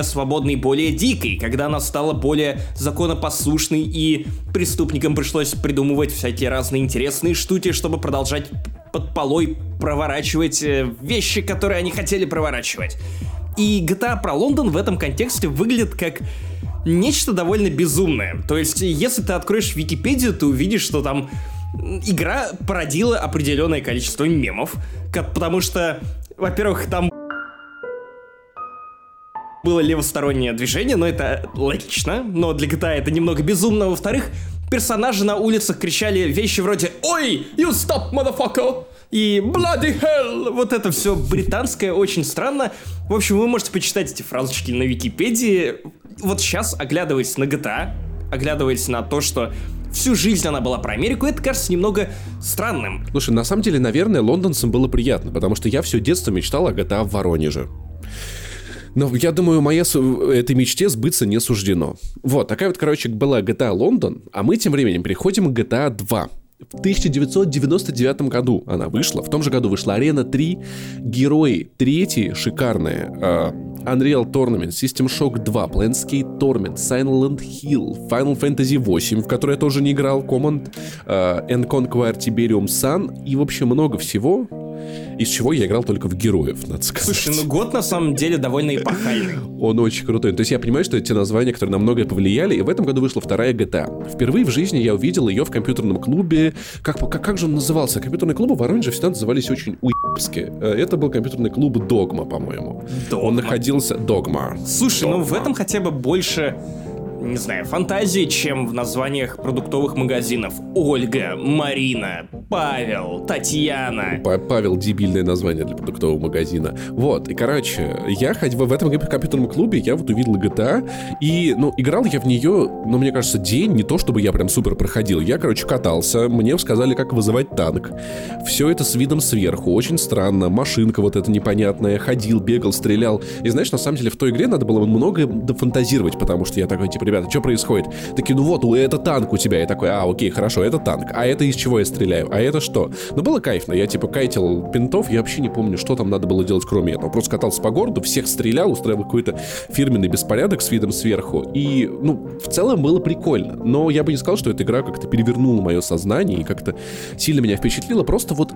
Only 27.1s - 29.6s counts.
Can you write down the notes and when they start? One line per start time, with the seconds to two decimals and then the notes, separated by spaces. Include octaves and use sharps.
27.11 D4
27.30 F6
27.83 B4
28.57 D#6
29.35 A5